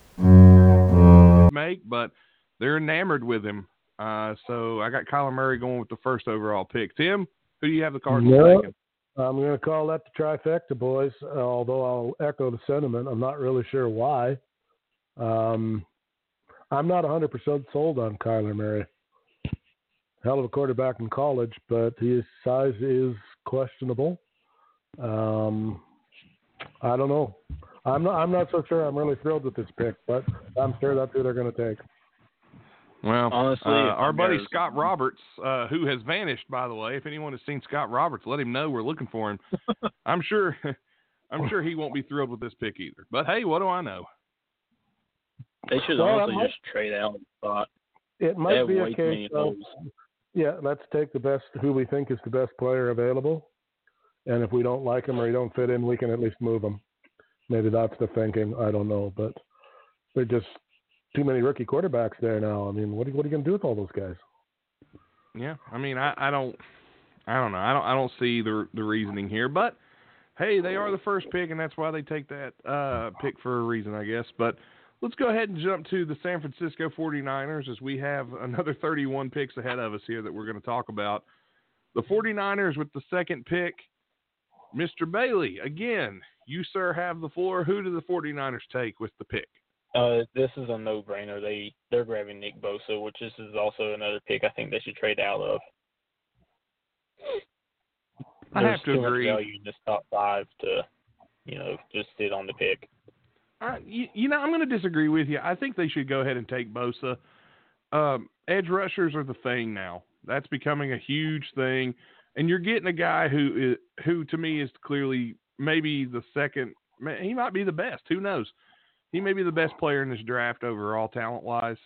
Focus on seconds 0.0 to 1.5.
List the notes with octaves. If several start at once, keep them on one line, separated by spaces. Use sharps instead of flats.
F#2
F2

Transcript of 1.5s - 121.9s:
make, but they're enamored with him. Uh, so I got Kyler Murray going with the first overall pick. Tim, who do you have the Cardinals Yeah. taking? I'm going to call that the trifecta, boys. Although I'll echo the sentiment, I'm not really sure why. Um, I'm not 100% sold on Kyler Murray. Hell of a quarterback in college, but his size is questionable. Um, I don't know. I'm not. I'm not so sure. I'm really thrilled with this pick, but I'm sure that's who they're going to take. Well, Honestly, uh, our buddy Scott Roberts, uh, who has vanished, by the way. If anyone has seen Scott Roberts, let him know we're looking for him. I'm sure, I'm sure he won't be thrilled with this pick either. But hey, what do I know? They should Well, honestly might- just trade out the. It They might be a case of holes. Yeah, let's take the best who we think is the best player available, and if we don't like him or he don't fit in, we can at least move him. Maybe that's the thinking. I don't know, but there're just too many rookie quarterbacks there now. I mean, what are, what are you going to do with all those guys? Yeah, I mean, I, I don't, I don't know. I don't, I don't see the the reasoning here. But hey, they are the first pick, and that's why they take that uh, pick for a reason, I guess. But let's go ahead and jump to the San Francisco 49ers as we have another 31 picks ahead of us here that we're going to talk about. The 49ers with the second pick, Mr. Bailey. Again, you sir have the floor. Who do the 49ers take with the pick? Uh, this is a no-brainer. They they're grabbing Nick Bosa, which this is also another pick I think they should trade out of. I There's have to agree. value in this top five to, you know, just sit on the pick. I, you, you know, I'm going to disagree with you. I think they should go ahead and take Bosa. Um, edge rushers are the thing now. That's becoming a huge thing, and you're getting a guy who is, who to me is clearly maybe the second. He might be the best. Who knows? He may be the best player in this draft overall, talent wise.